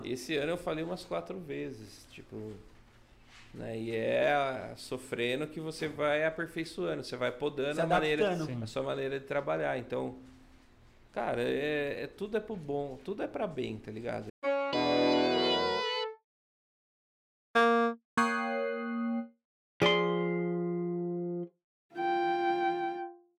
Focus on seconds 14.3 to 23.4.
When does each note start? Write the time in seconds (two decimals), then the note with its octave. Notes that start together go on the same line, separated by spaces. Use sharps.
14.44 C#4
14.73 E2 B2 D4 B4
15.31 F#3 A3 A#4
15.80 A4
17.55 A#3
18.17 A#3 C#5 G5 D#6 F#6 C7
19.82 F3 G#4 D5 C6
21.94 F4 G5